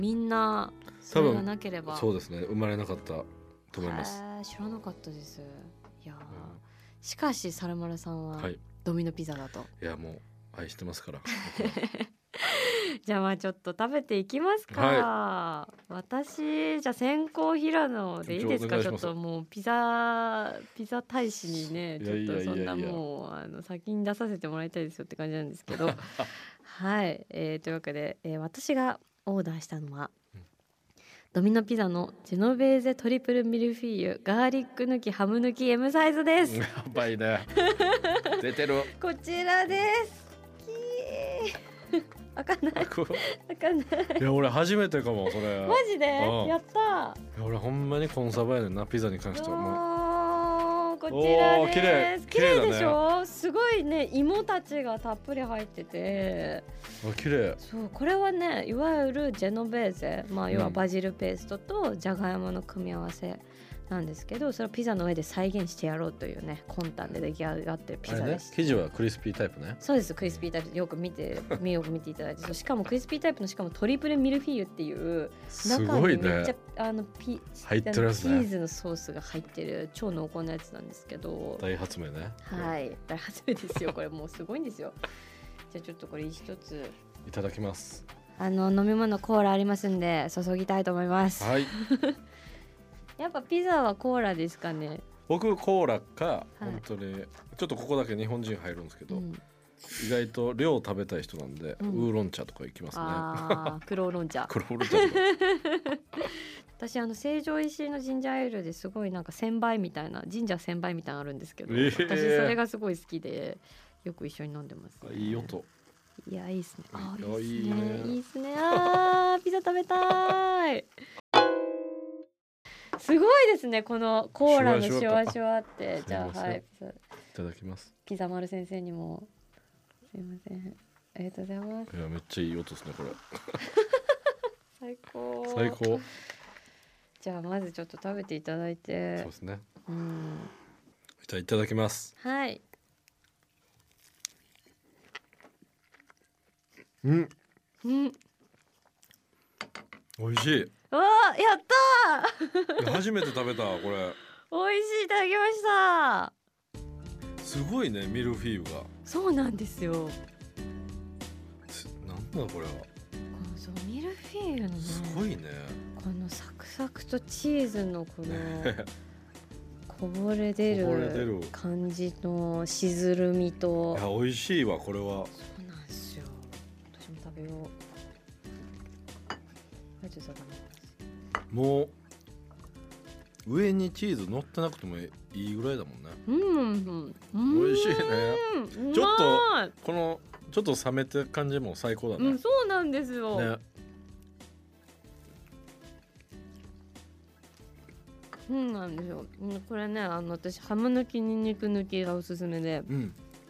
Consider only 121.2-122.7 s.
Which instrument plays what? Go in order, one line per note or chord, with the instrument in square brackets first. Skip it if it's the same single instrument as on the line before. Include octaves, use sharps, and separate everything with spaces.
[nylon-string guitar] D#4 E4 C5 [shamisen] F#4 B4 G#5